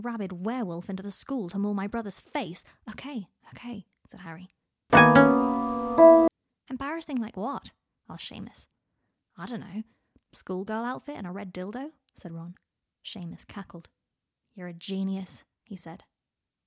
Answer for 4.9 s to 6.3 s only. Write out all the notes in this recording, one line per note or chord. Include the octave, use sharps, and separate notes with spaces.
D#3 A#3 B3 F#4 G#5
C#4
E4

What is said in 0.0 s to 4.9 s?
rabid werewolf into the school to maul my brother's face. Okay, okay, said Harry.